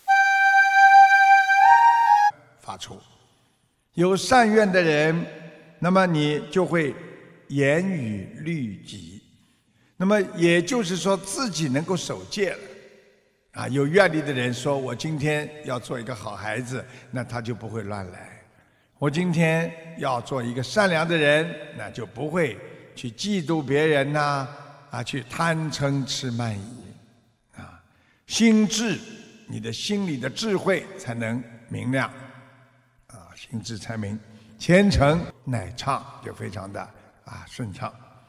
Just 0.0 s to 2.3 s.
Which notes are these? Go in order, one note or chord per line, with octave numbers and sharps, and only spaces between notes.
G5
A#5
G#5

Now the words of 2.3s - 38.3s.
发出。有善愿的人，那么你就会严于律己。那么也就是说，自己能够守戒了。啊，有愿力的人说：“我今天要做一个好孩子，那他就不会乱来；我今天要做一个善良的人，那就不会去嫉妒别人呐，啊，去贪嗔痴慢疑，啊，心智，你的心里的智慧才能明亮，啊，心智才明，前程乃畅，就非常的啊顺畅。